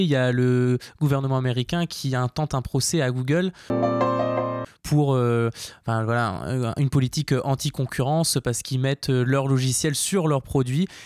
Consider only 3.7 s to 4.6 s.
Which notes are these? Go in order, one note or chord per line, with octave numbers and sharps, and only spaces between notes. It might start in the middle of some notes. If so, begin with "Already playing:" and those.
Already playing: A#2 G3 C4 A4 D5
D5
C5
D#5
C5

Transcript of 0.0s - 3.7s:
Il y a le gouvernement américain qui intente un procès à Google